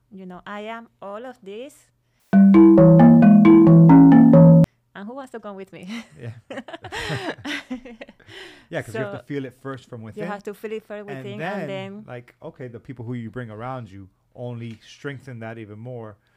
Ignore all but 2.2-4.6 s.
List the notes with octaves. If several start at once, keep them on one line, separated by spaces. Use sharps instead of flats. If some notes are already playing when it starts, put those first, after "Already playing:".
G3
E4
E3
A#3
G#3
E4
E3
C#4
A#3
E3